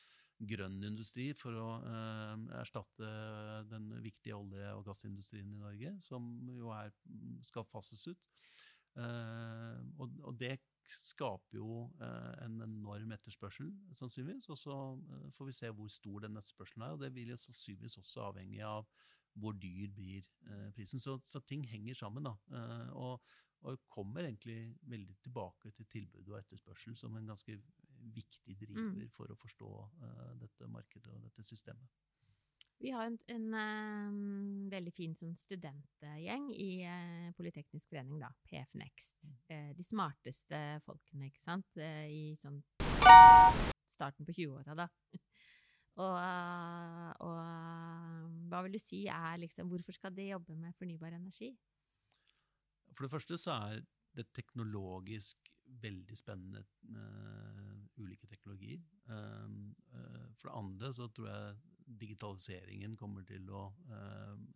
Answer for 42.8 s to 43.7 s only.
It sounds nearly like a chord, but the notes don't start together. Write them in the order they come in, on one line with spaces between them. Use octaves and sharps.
D6 F#5 A#5